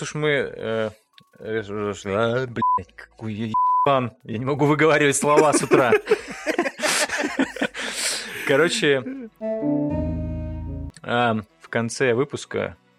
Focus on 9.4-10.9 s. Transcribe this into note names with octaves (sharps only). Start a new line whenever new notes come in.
A3
D3 C4 D4
A1 E2 D#4
C#3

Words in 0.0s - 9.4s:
уж мы... э, а, блядь, какой я ебан, я не могу выговаривать слова с утра. Короче,